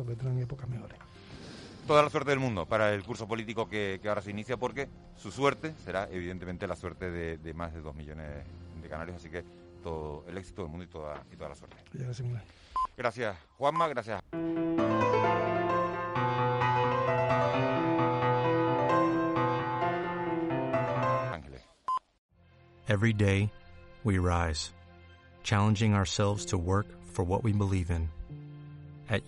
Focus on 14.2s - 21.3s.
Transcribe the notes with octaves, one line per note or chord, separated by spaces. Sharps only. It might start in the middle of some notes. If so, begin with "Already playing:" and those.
E3
E3
A2 D5
C5
A2 B4
A4
F3 F4
E4
F3
F4
F3 C5
F3
B2
B2
B2 B4
B4
B2
C5
B2 E5
E5
B2 E5
D5
C3
E3
B2
B2
E3 B4
C3
D5
E3 C5
E3
B2
B2
F3 F5
F3
E3
C3
B2 E5
D5
B2
C5